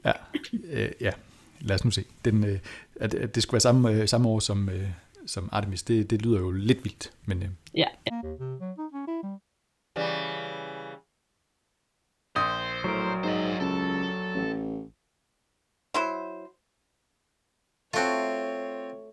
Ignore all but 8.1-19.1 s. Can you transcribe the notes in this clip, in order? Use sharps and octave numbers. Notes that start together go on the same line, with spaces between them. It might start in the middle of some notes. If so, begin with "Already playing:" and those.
A#3
D#2
C3
F#3
D#4
C#4
E4
G3
C#3 E3 G3
A#1 C5 D#6
A2 F#3 A#4
G#2 C5 D#5
C#2 A4
A1
F#3 E4 C5
A3 C4 F4 F#4 A4 C#5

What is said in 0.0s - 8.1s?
Ja, øh, ja. lad os nu se. Den, øh, at, at det skulle være samme, øh, samme år som, øh, som Artemis, det, det lyder jo lidt vildt, men øh, ja, ja.